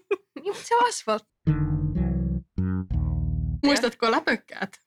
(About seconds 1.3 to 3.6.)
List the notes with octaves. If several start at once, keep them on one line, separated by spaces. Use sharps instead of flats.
F1 D3 D#3
C2 E3 F#3
F#2
A#1 D#2